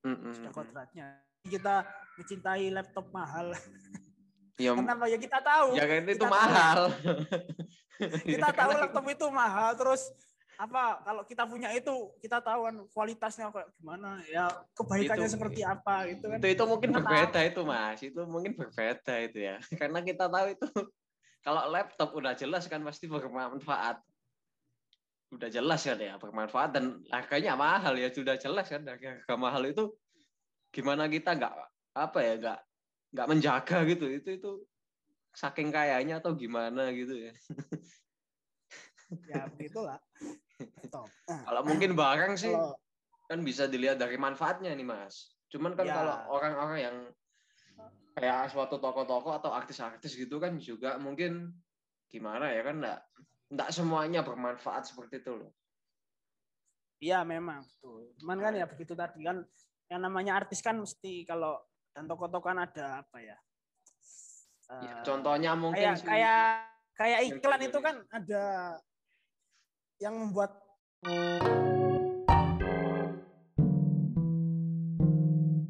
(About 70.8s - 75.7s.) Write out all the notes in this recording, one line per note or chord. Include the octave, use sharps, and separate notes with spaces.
F3 A#5 D6 F#6
A2 C#3 A#3 D#4 F#4 C#5
F2 C#3 E3 F#4 D5 G5 A#5
F#2 E3 G4 G#4 C5
D3 E3 F#3 A#3
E3
D#3 F3